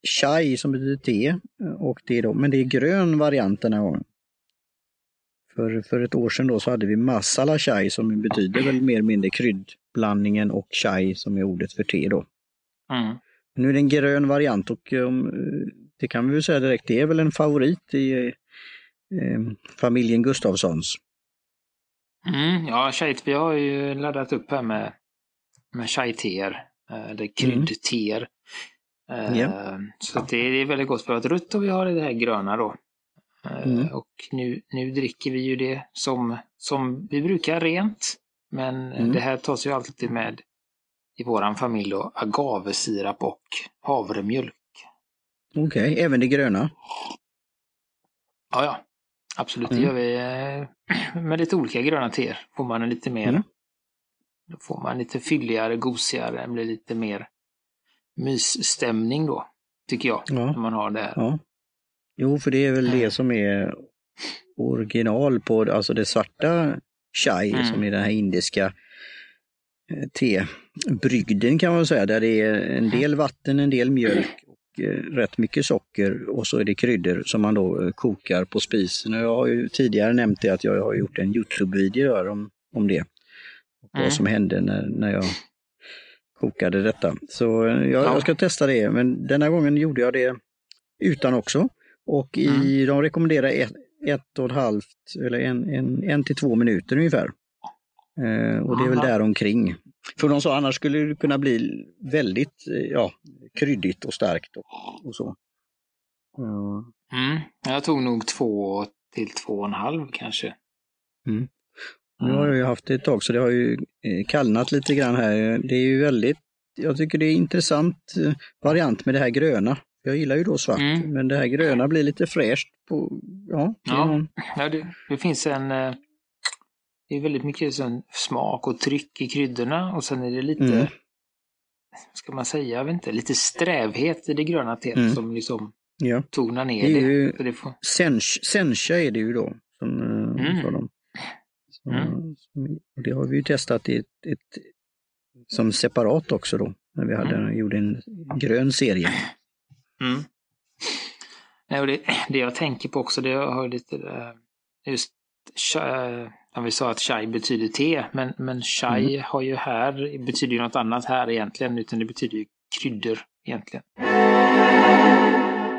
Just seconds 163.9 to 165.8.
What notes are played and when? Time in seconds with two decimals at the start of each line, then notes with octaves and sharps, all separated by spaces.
164.00 G#3 B3 C4 D#4 F#4 A4